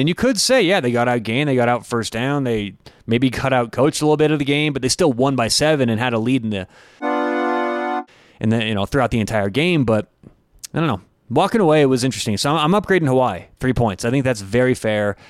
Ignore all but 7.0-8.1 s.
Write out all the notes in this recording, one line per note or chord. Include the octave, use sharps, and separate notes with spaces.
B3 D4 F4 F#5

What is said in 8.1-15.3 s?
in the you know throughout the entire game. But I don't know. Walking away it was interesting. So I'm upgrading Hawaii three points. I think that's very fair.